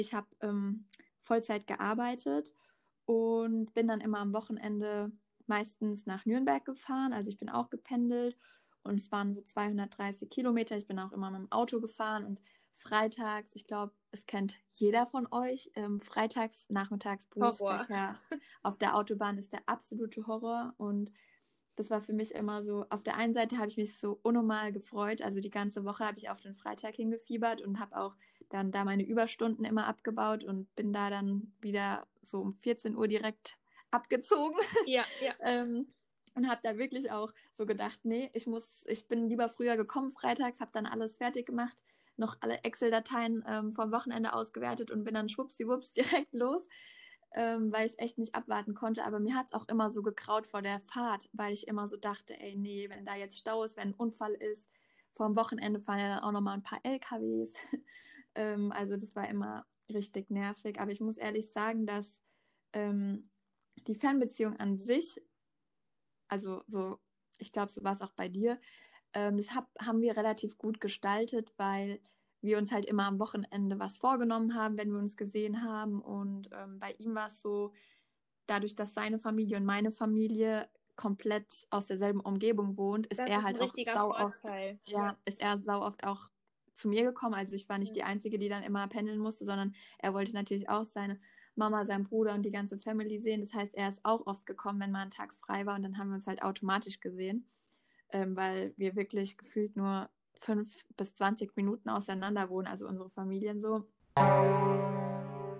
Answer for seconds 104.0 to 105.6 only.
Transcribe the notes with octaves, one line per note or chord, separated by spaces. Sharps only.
C#3 G3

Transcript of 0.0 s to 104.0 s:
Ich habe ähm, Vollzeit gearbeitet und bin dann immer am Wochenende meistens nach Nürnberg gefahren. Also ich bin auch gependelt und es waren so 230 Kilometer. Ich bin auch immer mit dem Auto gefahren und freitags, ich glaube, es kennt jeder von euch, ähm, freitags, nachmittags Berufsverkehr auf der Autobahn ist der absolute Horror und das war für mich immer so, auf der einen Seite habe ich mich so unnormal gefreut, also die ganze Woche habe ich auf den Freitag hingefiebert und habe auch dann da meine Überstunden immer abgebaut und bin da dann wieder so um 14 Uhr direkt abgezogen. Ja, ja. ähm, und habe da wirklich auch so gedacht, nee, ich muss, ich bin lieber früher gekommen freitags, habe dann alles fertig gemacht, noch alle Excel-Dateien ähm, vom Wochenende ausgewertet und bin dann schwuppsiwupps direkt los, ähm, weil ich es echt nicht abwarten konnte. Aber mir hat es auch immer so gekraut vor der Fahrt, weil ich immer so dachte, ey, nee, wenn da jetzt Stau ist, wenn ein Unfall ist, vorm Wochenende fahren ja dann auch nochmal ein paar LKWs. ähm, also das war immer richtig nervig. Aber ich muss ehrlich sagen, dass ähm, die Fernbeziehung an sich also so, ich glaube, so war es auch bei dir. Ähm, das hab, haben wir relativ gut gestaltet, weil wir uns halt immer am Wochenende was vorgenommen haben, wenn wir uns gesehen haben. Und ähm, bei ihm war es so, dadurch, dass seine Familie und meine Familie komplett aus derselben Umgebung wohnt, ist das er ist halt auch sau oft, ja, ja, ist er sau oft auch zu mir gekommen. Also ich war nicht die Einzige, die dann immer pendeln musste, sondern er wollte natürlich auch seine Mama, sein Bruder und die ganze Family sehen. Das heißt, er ist auch oft gekommen, wenn mal ein Tag frei war und dann haben wir uns halt automatisch gesehen, ähm, weil wir wirklich gefühlt nur fünf bis zwanzig Minuten auseinander wohnen, also unsere Familien so.